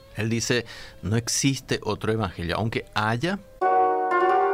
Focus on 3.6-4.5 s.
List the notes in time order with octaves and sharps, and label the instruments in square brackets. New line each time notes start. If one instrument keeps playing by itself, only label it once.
[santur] F#3 A#3 D#4 F#4
F4
F#4
G4